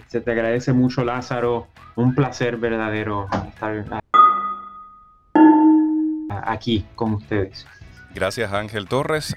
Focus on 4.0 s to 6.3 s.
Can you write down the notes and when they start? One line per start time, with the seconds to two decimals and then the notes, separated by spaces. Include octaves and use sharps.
4.14 D#6
5.35 D#4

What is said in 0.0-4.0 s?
te agradece mucho, Lázaro. Un placer verdadero estar